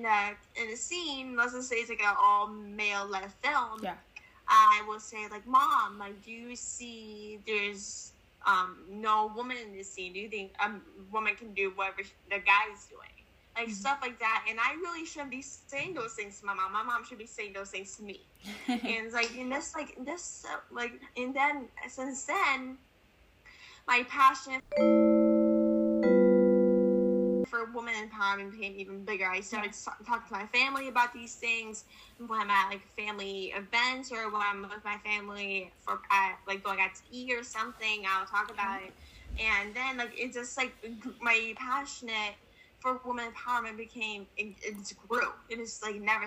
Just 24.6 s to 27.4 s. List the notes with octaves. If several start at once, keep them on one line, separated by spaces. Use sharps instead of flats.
D5
A3 E4 C5
G3 B3 F4 B4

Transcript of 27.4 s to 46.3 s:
for women empowerment became even bigger. I started yeah. talking to my family about these things when I'm at like family events or when I'm with my family for at, like going out to eat or something. I'll talk about it, and then like it just like my passionate for women empowerment became it, it just grew. It just like never